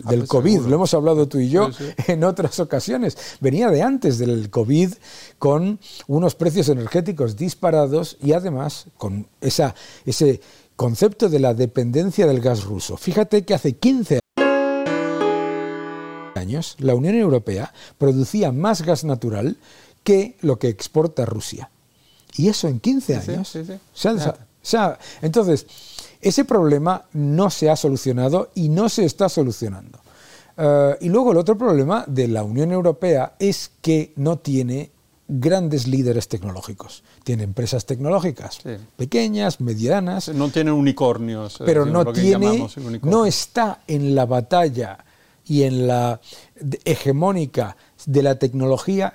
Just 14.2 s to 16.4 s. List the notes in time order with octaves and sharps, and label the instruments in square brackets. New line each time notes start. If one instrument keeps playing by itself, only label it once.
[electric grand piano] C#4 G#4 [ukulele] F4 C#5
[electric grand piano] E3 D4
[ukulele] G#4